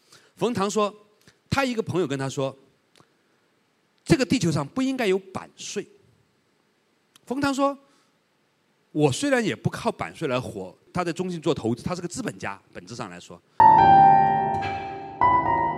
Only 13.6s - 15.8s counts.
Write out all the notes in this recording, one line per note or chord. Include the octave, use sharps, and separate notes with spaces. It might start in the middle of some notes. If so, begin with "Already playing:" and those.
Already playing: A5 A#5
G5
B5
A#5